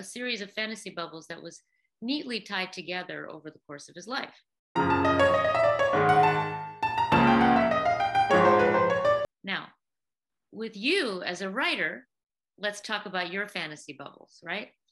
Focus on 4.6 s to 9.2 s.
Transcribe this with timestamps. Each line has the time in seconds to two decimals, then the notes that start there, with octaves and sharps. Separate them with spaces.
4.75 F#2 C#3 F3 A#5
4.90 A5
5.05 D#5
5.19 C#5
5.34 D#5
5.44 D#5
5.55 E5
5.63 D5
5.79 C#5
5.93 G#2 D#3 G#3
6.09 F#5
6.23 A5
6.83 A5
6.98 A#5
7.12 C#2 C#3 F3 A#3 C#4 A5
7.27 G5
7.41 F#5
7.56 E5
7.71 D#5
7.85 F5
8.00 G5
8.15 G5
8.30 G#2 F3 G#3 C#5
8.45 C5
8.59 B4
8.74 C5
8.90 C#5
9.05 D5